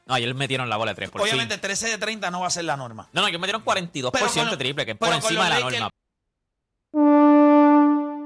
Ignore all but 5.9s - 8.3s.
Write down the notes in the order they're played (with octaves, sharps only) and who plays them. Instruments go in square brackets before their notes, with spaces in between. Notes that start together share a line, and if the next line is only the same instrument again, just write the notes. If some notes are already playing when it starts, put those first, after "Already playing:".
[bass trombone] D4